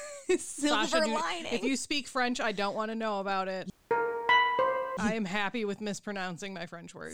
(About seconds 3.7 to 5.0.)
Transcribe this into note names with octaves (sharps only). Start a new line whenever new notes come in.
A#4
B5
C5